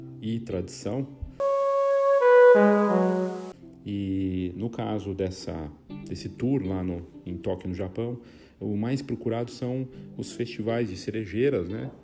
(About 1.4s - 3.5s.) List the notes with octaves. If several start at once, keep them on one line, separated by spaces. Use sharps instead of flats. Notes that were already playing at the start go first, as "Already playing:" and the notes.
Already playing: C#5
B4
G#3
F#3